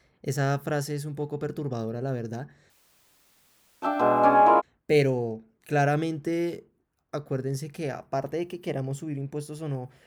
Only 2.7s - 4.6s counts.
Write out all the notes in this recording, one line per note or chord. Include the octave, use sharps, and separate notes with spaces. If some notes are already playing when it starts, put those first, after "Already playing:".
D4 E5 G5 A5
B2 G#3
C#4 D5 G#5
E4 F4 A#4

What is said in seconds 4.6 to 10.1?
pero claramente acuérdense que aparte de que queramos subir impuestos o no,